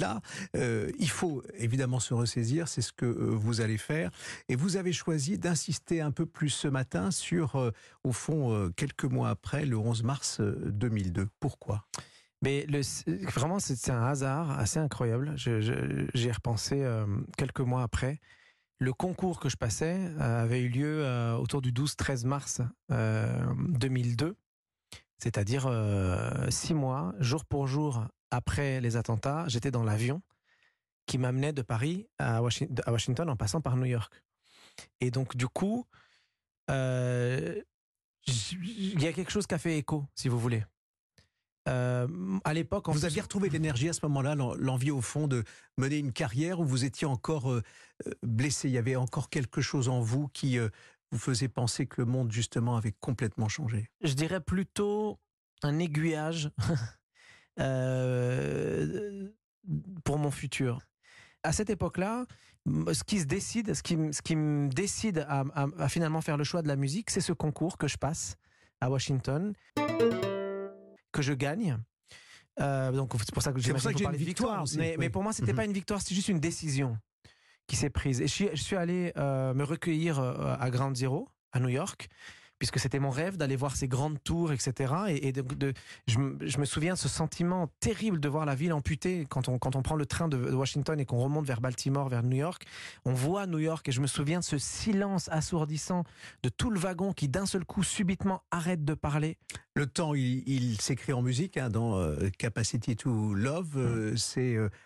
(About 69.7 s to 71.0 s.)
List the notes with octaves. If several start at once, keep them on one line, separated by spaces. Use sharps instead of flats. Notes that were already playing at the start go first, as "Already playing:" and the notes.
D4
E4
A#3
F#3
G3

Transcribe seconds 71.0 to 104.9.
que je gagne euh, donc c'est pour ça que j'ai une victoire. mais, pour moi, c'était mhm. pas une victoire, c'est juste une décision qui s'est prise. Et je suis, je suis allé euh, me recueillir euh, à Ground Zero, à New York puisque c'était mon rêve d'aller voir ces grandes tours, etc. Et, de, je, me souviens de ce sentiment terrible de voir la ville amputée quand on, quand on prend le train de, Washington et qu'on remonte vers Baltimore, vers New York. On voit New York et je me souviens de ce silence assourdissant de tout le wagon qui d'un seul coup subitement arrête de parler. Le temps, il, s'écrit en musique hein, dans euh, Capacity to Love. Euh, mm. c'est euh,